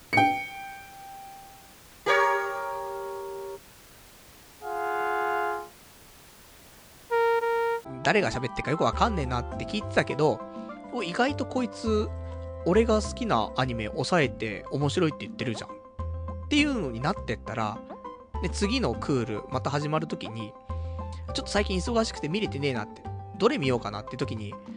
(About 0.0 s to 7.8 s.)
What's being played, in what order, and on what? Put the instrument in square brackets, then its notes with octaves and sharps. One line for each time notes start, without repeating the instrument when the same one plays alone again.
[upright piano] G5 C#7
[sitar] G4 A#4 C#5
[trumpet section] F4 G#4 F5 F#5
[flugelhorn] A#4
A#4